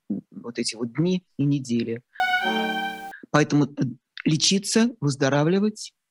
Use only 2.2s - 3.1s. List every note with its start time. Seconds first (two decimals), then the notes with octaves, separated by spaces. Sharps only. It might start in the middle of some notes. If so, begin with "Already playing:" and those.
Already playing: F#5
2.42 F#3 A3 D#4 G5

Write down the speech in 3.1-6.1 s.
Поэтому э, лечиться, выздоравливать